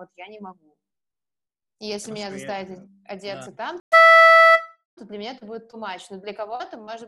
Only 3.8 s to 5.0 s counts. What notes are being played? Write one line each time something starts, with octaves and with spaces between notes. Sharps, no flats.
E5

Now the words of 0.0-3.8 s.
вот я не могу. И если меня Потому что я- заставить одеться да. там,